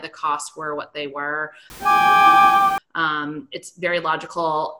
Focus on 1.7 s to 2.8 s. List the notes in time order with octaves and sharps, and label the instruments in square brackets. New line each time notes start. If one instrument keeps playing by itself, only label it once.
[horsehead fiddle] G5 [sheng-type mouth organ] G#5 [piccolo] D6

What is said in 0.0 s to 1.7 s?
the costs were what they were.